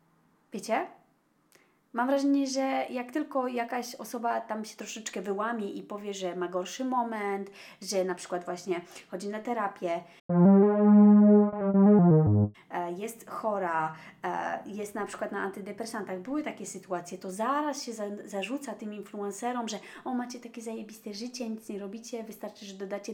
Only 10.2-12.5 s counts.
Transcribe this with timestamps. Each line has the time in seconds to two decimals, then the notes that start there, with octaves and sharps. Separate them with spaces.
10.29 F3
10.45 G3
10.63 G#3
11.52 G#3
11.61 G3
11.74 G3
11.86 G#3
11.99 F3
12.11 D#3
12.27 G#2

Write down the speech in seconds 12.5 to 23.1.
e, jest chora, e, jest na przykład na antydepresantach, były takie sytuacje, to zaraz się zarzuca tym influencerom, że o macie takie zajebiste życie, nic nie robicie, wystarczy, że dodacie